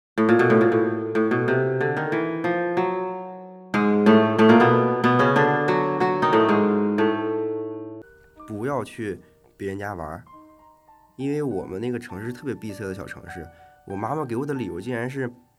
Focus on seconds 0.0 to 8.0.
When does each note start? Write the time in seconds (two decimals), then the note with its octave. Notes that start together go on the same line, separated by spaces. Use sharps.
0.18 A2
0.29 A#2
0.39 B2
0.50 A2
0.61 A#2
0.72 A2
1.15 A2
1.31 B2
1.48 C3
1.81 D3
1.97 D#3
2.12 E3
2.44 F3
2.77 F#3
3.74 G#2 G#3
4.06 A2 A3
4.39 A2 A3
4.49 A#2 A#3
4.60 B2 B3
5.04 B2 B3
5.19 C#3 C#4
5.36 D3 D4
5.68 F#3 F#4
6.00 F#3 F#4
6.22 D#3 D#4
6.33 A2 A3
6.49 G#2 G#3
6.98 A2 A3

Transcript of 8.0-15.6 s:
不要去别人家玩，因为我们那个城市特别闭塞的小城市。我妈妈给我的理由竟然是